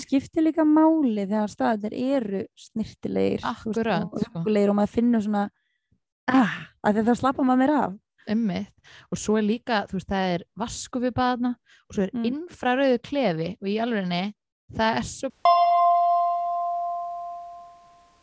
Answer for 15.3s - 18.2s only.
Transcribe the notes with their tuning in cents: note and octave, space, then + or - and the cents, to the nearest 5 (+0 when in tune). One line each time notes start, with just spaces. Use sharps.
F5 -10 C6 +0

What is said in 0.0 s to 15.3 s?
skiptir líka máli þegar staðir eru snirtilegir þú veist, Akkurat, og sko. huggulegir og maður finnur svona ah, að það slappa maður meira af Einmitt. og svo er líka, þú veist, það er vaskufibaðna og svo er Mm. infrarauðu klefi og í alvegni það er svo